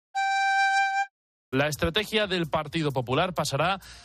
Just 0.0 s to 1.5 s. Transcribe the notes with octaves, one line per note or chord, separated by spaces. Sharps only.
G5